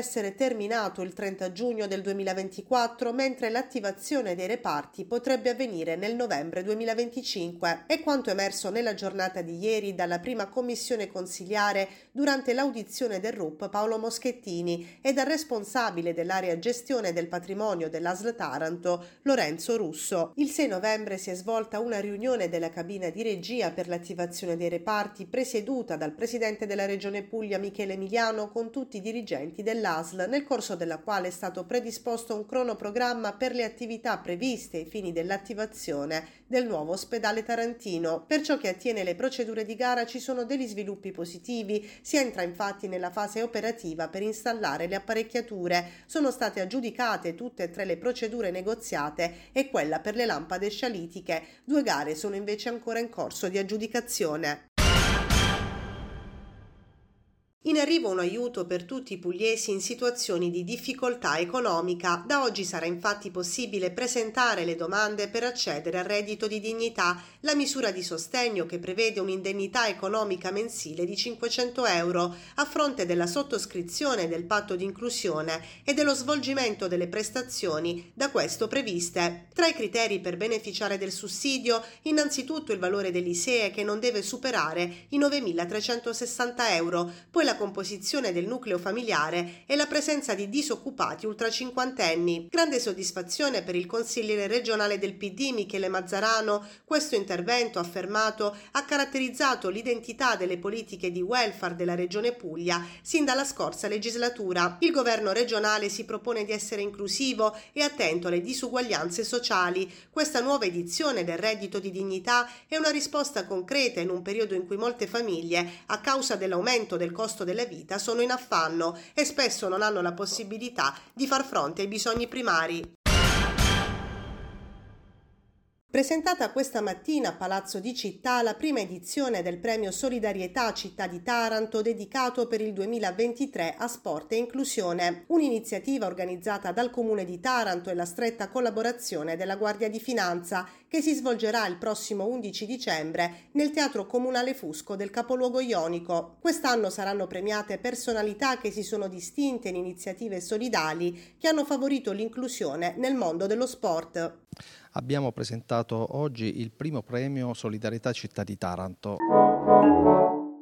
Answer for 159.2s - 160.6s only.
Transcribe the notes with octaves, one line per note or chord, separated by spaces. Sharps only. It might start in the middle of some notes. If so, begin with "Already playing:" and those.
Already playing: E4
D3 G#3 B3
D2
D3 G#3 B3
E2 D4
D3 F#3 A3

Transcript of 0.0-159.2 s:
essere terminato il 30 giugno del 2024, mentre l'attivazione dei reparti potrebbe avvenire nel novembre 2025. È quanto emerso nella giornata di ieri dalla prima commissione consiliare durante l'audizione del RUP Paolo Moschettini e dal responsabile dell'area gestione del patrimonio dell'ASL Taranto, Lorenzo Russo. Il 6 novembre si è svolta una riunione della cabina di regia per l'attivazione dei reparti presieduta dal presidente della regione Puglia Michele Emiliano con tutti i dirigenti dell'ASL, nel corso della quale è stato predisposto un cronoprogramma per le attività previste ai fini dell'attivazione del nuovo ospedale tarantino. Per ciò che attiene le procedure di gara ci sono degli sviluppi positivi, si entra infatti nella fase operativa per installare le apparecchiature. Sono state aggiudicate tutte e tre le procedure negoziate e quella per le lampade scialitiche. Due gare sono invece ancora in corso corso di aggiudicazione. In arrivo un aiuto per tutti i pugliesi in situazioni di difficoltà economica. Da oggi sarà infatti possibile presentare le domande per accedere al reddito di dignità, la misura di sostegno che prevede un'indennità economica mensile di 500 euro a fronte della sottoscrizione del patto di inclusione e dello svolgimento delle prestazioni da questo previste. Tra i criteri per beneficiare del sussidio, innanzitutto il valore dell'ISEE che non deve superare i 9.360 euro, poi la composizione del nucleo familiare e la presenza di disoccupati ultracinquantenni. Grande soddisfazione per il consigliere regionale del PD Michele Mazzarano, questo intervento affermato ha caratterizzato l'identità delle politiche di welfare della regione Puglia sin dalla scorsa legislatura. Il governo regionale si propone di essere inclusivo e attento alle disuguaglianze sociali. Questa nuova edizione del reddito di dignità è una risposta concreta in un periodo in cui molte famiglie, a causa dell'aumento del costo costo della vita sono in affanno e spesso non hanno la possibilità di far fronte ai bisogni primari. Presentata questa mattina a Palazzo di Città la prima edizione del premio Solidarietà Città di Taranto dedicato per il 2023 a sport e inclusione, un'iniziativa organizzata dal Comune di Taranto e la stretta collaborazione della Guardia di Finanza che si svolgerà il prossimo 11 dicembre nel Teatro Comunale Fusco del capoluogo ionico. Quest'anno saranno premiate personalità che si sono distinte in iniziative solidali che hanno favorito l'inclusione nel mondo dello sport. Abbiamo presentato oggi il primo premio Solidarietà Città di Taranto,